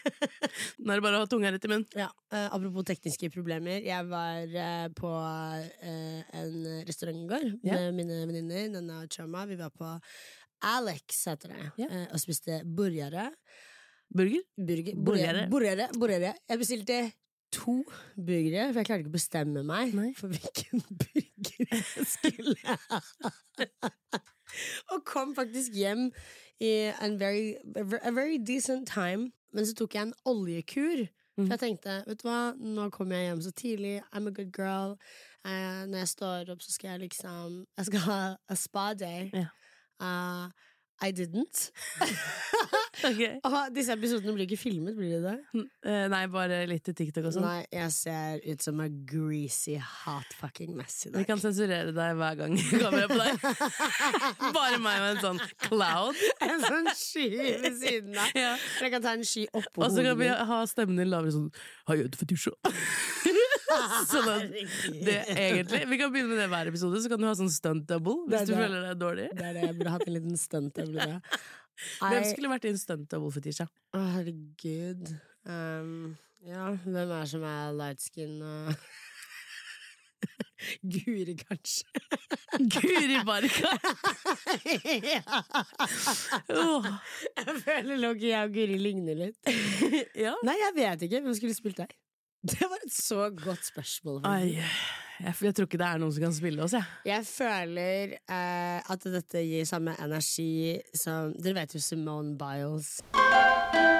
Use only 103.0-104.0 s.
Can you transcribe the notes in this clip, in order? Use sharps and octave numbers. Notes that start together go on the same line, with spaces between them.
C5 C6 C#6
F5 G5
C6
E4 G5